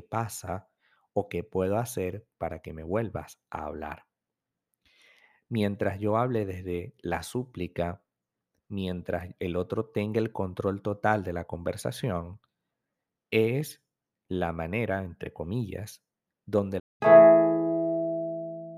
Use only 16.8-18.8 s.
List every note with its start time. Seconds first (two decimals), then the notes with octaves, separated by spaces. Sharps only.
17.02 E3 A3 G#4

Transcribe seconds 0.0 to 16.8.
pasa o qué puedo hacer para que me vuelvas a hablar. Mientras yo hable desde la súplica, mientras el otro tenga el control total de la conversación, es la manera, entre comillas, donde